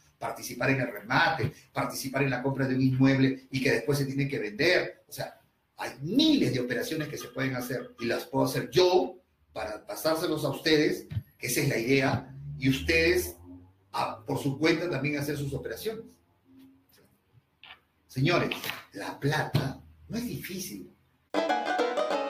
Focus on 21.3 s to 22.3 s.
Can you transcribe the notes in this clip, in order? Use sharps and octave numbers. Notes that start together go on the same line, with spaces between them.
D#3 G3 E4 A4 E5
A#3 F#5 G#5
F4 G4 F5 F#5
B3 E4 F4 A#4
D5 D#5
C#4 D#4 F4 A4 D#5